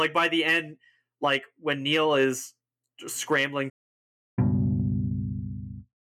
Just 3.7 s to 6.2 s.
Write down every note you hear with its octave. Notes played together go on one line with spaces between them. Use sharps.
C#2 G2 B2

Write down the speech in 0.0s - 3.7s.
like by the end like when neil is scrambling